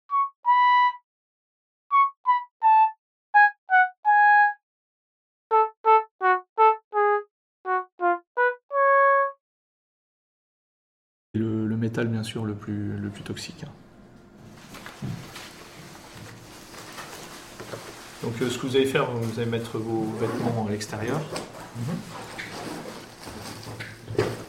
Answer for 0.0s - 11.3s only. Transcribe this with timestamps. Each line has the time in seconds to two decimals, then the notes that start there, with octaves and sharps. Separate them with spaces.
0.11 C#6
0.47 B5
1.91 C#6
2.27 B5
2.63 A5
3.35 G#5
3.71 F#5
4.06 G#5
5.51 A4
5.86 A4
6.22 F#4
6.58 A4
6.94 G#4
7.66 F#4
8.01 F4
8.37 B4
8.73 C#5